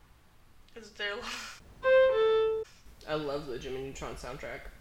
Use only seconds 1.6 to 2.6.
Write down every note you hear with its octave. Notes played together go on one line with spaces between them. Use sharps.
C5
A4